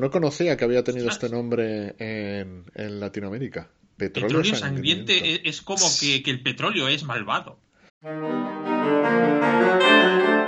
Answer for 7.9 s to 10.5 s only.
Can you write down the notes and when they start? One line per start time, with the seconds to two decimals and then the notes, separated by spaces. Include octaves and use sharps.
8.03 D#3
8.22 G3 B3 D#4
8.42 D#3
8.62 G3 B3 D#4
8.81 D3
9.01 F3 A#3
9.21 D3
9.41 F3 A#3
9.60 F#3
9.80 A3 D4 G4 C5
10.00 F#3
10.19 A3 D4 G4 C5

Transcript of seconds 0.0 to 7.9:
No conocía que había tenido este nombre en, Latinoamérica. Petróleo, Sangriento es como que, el petróleo es malvado.